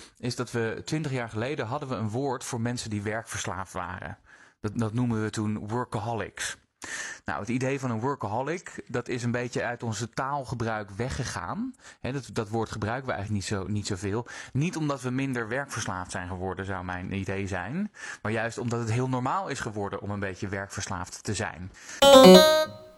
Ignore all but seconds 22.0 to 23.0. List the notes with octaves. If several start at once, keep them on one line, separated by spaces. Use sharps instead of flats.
C#4
C4
F#3
D#4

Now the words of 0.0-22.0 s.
is dat we twintig jaar geleden hadden we een woord voor mensen die werkverslaafd waren. Dat, dat noemen we toen workaholics. Nou, het idee van een workaholic, dat is een beetje uit onze taalgebruik weggegaan. Dat, dat woord gebruiken we eigenlijk niet, zo, niet zoveel. Niet omdat we minder werkverslaafd zijn geworden, zou mijn idee zijn. Maar juist omdat het heel normaal is geworden om een beetje werkverslaafd te zijn.